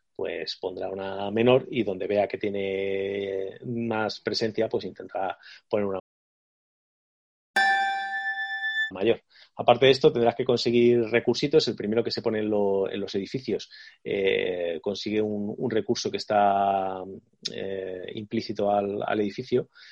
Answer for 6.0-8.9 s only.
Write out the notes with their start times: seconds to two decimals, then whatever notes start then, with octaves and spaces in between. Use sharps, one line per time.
7.56 G5 A6